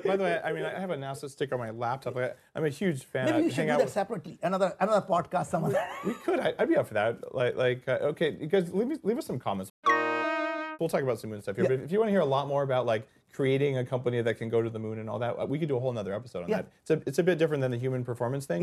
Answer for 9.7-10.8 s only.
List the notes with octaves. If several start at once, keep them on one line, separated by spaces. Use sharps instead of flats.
A#2 D#4 C#6 A#6
E4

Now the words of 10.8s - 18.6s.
We'll talk about some moon stuff here. Yeah. But if you want to hear a lot more about like creating a company that can go to the moon and all that, uh, we could do a whole nother episode on Yeah. that. It's a, it's a bit different than the human performance thing.